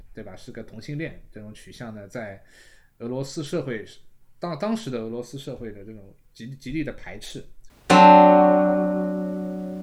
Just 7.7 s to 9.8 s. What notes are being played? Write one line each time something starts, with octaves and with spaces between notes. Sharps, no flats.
F#3 C4 D4